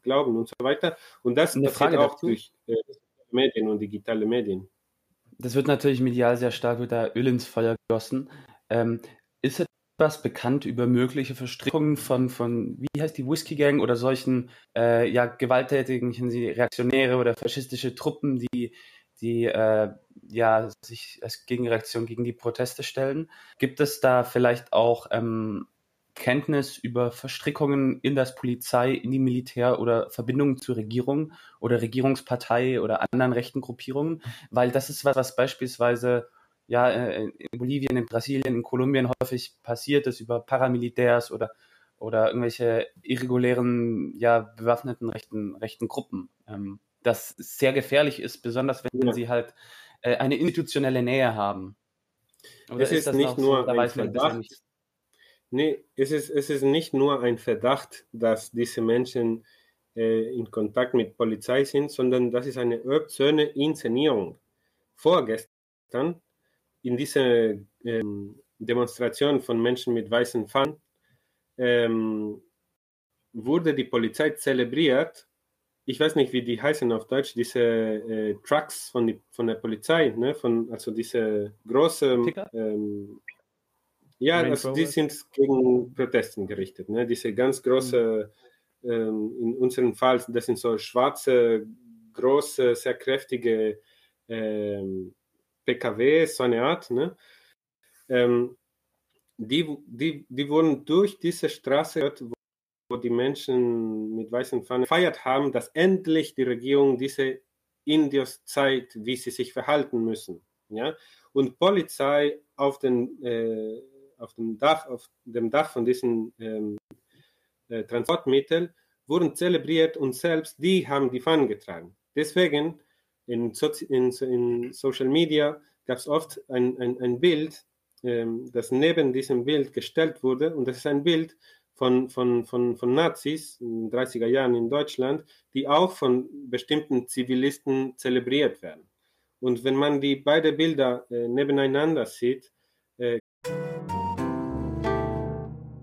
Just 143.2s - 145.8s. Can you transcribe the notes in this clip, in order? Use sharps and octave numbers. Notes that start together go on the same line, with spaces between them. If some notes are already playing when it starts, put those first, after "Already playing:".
D3 E3 F#3 B4
F#2 G3 A#3 A#5
C3 D#3 E3 E4
D2 B2 D#3
A3 G4